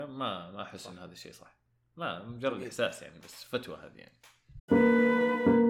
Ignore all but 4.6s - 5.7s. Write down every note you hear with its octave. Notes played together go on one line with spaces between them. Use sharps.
A#3 B4
A#3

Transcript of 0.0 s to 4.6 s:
ما ما أحس إن هذا الشيء صح. ما مجرد إحساس يعني بس فتوى هذه يعني.